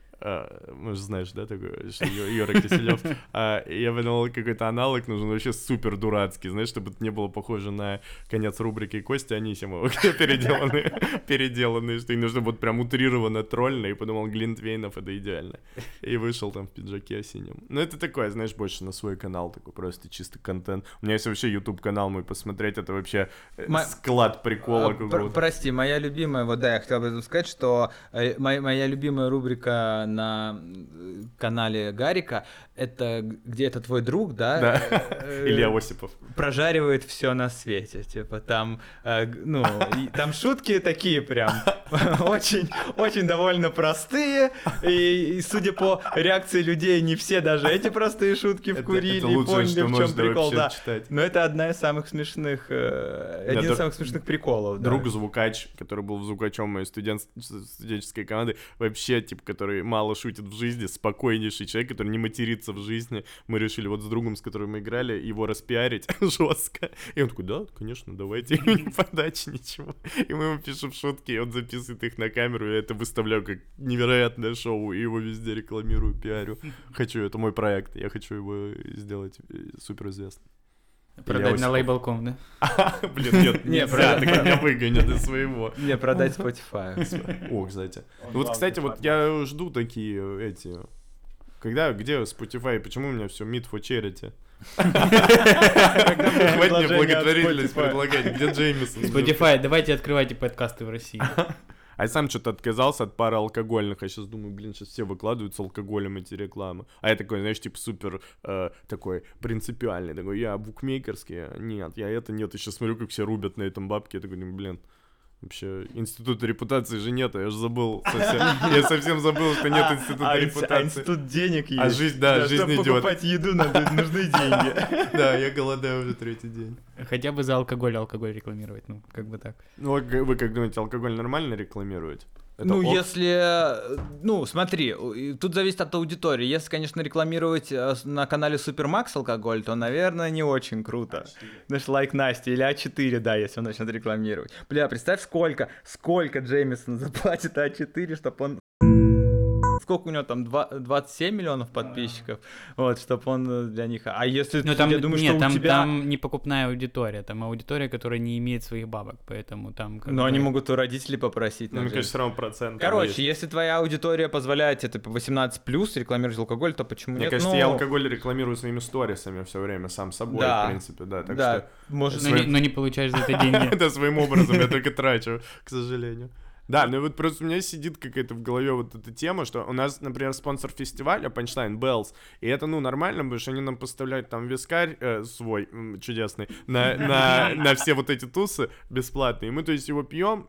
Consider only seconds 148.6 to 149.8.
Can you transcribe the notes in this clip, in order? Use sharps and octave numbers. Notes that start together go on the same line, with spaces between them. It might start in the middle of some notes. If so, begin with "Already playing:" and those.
B1 A2 E3 B4
B4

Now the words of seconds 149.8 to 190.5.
Сколько у него там, два- 27 миллионов подписчиков? Вот, чтобы он э, для них... А если... Ну, там, я думаю, нет, что там, у тебя... там не покупная аудитория, там аудитория, которая не имеет своих бабок, поэтому там... Но бы- они могут у родителей попросить. Ну, на мне кажется, все равно процент. Короче, есть. если твоя аудитория позволяет тебе типа 18 плюс рекламировать алкоголь, то почему Мне нет? кажется, Ну, я алкоголь рекламирую своими сторисами все время, сам собой, Да. в принципе, да. Так да, что может, Но, своим- не, но не получаешь за это деньги. это своим образом я только трачу, к сожалению. Да, ну вот просто у меня сидит какая-то в голове вот эта тема, что у нас, например, спонсор фестиваля Punchline Bells, и это, ну, нормально, потому что они нам поставляют там вискарь э, свой, чудесный, на, на, на все вот эти тусы бесплатные, и мы, то есть, его пьем,